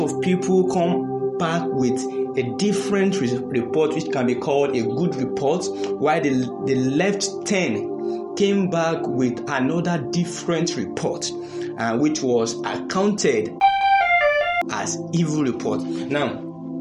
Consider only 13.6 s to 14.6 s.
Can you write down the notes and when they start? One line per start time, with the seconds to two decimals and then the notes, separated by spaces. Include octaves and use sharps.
13.61 G5
13.81 G5
14.01 F5
14.21 D5
14.41 F5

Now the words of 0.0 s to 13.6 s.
of people come back with a different re- report, which can be called a good report, while the, the left 10 came back with another different report, uh, which was accounted